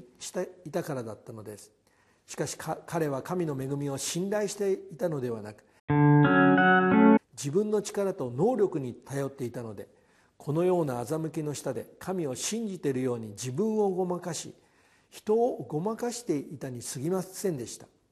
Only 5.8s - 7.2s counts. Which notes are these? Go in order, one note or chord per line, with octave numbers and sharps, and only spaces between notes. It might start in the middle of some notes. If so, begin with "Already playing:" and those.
D3
F#3 C#4
F#3 F#5
A3 C#4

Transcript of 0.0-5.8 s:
していたからだったのです。しかし彼は神の恵みを信頼していたのではなく